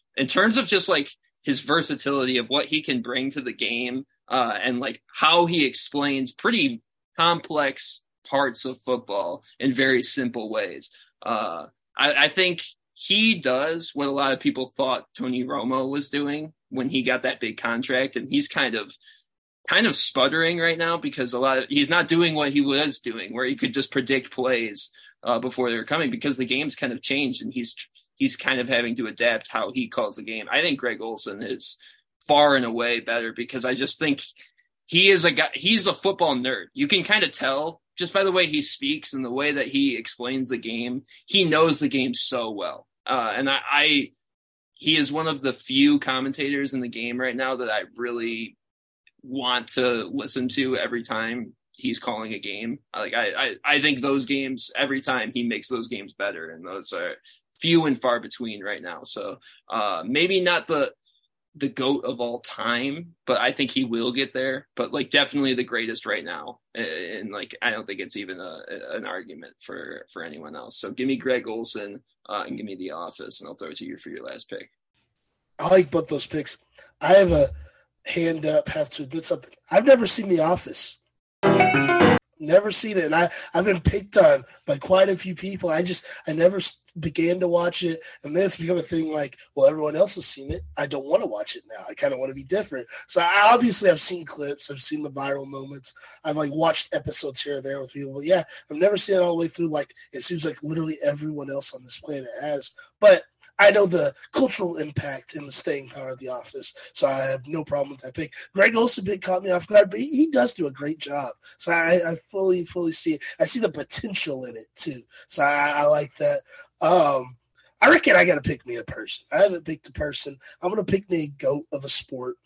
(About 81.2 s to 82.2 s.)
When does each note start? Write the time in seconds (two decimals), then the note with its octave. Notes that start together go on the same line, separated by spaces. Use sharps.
81.43 B2 E3 G3
81.60 F#5 C#7 E7
81.74 C#3 F#6 D#7
81.88 F4
82.00 F2 G#2 D#3 B3